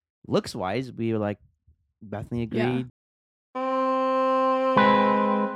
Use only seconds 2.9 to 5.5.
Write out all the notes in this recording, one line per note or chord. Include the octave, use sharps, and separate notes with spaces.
C4
G#3 B4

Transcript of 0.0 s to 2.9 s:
looks wise, we were like Bethanie agreed.